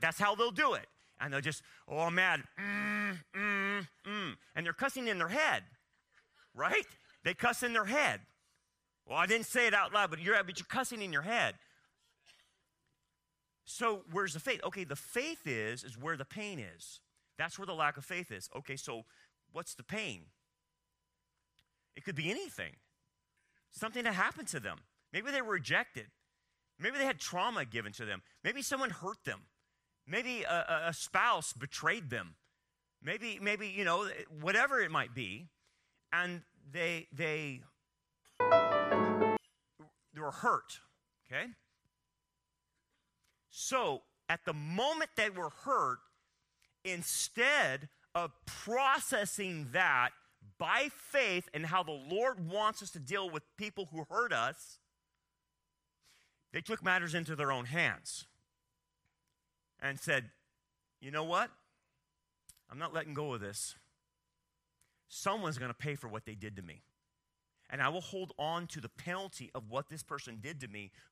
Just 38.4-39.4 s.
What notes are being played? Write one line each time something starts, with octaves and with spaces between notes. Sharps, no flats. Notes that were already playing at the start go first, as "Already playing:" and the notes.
Already playing: A1 A2 A3 B4
E5
D5
G#2 F#3 A3 C#5
A4